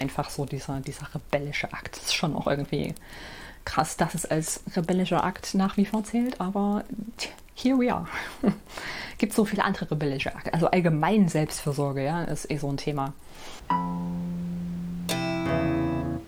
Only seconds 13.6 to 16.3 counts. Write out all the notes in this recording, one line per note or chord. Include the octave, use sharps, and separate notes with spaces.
F2 B5
C3 E4
E2 C#3